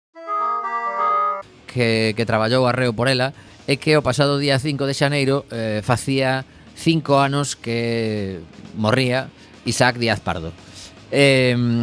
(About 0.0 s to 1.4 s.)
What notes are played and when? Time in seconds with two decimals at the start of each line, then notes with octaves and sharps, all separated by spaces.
0.15 E4
0.27 G#4
0.39 A#3
0.62 A#3 G4
0.86 G3
0.98 G#4
1.10 G3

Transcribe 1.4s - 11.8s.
Que, que traballou arreo por ela E que o pasado día 5 de xaneiro eh, Facía cinco anos que morría Isaac Díaz Pardo eh,